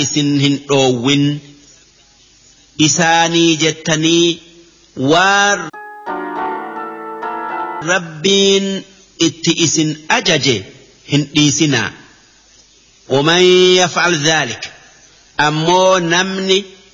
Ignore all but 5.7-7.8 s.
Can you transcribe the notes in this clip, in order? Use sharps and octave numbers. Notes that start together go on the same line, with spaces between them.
G#4
F#3 A#3 D4 F4
E3 A3 A#3 F#4
A4
E3 A#3 E4 A4
F3 E5 F#5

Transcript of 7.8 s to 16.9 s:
rabbiin itti isin ajaje hin dhiisinaa ومن يفعل ذلك أمو نمني